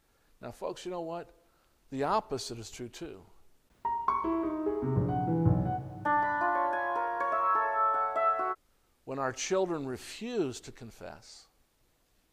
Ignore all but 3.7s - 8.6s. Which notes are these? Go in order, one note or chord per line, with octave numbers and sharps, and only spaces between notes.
A#5
C#6
E4
D#4
G#4
C3
A#1
F#5
E3
B1
F#5
D4
B5
F4
C#5
G#5
A#4
C#5
E5
A4
F#5
E5
F#4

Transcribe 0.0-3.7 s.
Now, folks, you know what? The opposite is true too.